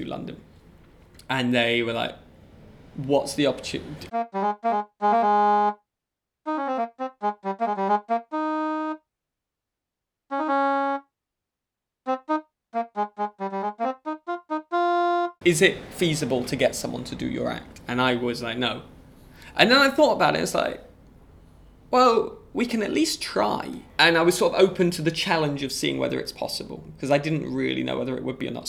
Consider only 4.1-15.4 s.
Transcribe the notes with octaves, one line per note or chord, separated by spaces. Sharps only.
A#3
G3
G#3
A#3
G#3
G#3
A#3
G#3
D#4
C#4
C4
A#3
C4
G#3
G3
A#3
G#3
G3
G#3
A#3
D#4
C#4
D#4
C#4
C4
D#4
A#3
G#3
G#3
G3
G3
G#3
A#3
C4
D#4
F4
D#4
F4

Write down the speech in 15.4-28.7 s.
Is it feasible to get someone to do your act?" And I was like, "No." And then I thought about it. It's like, well, we can at least try. And I was sort of open to the challenge of seeing whether it's possible because I didn't really know whether it would be or not.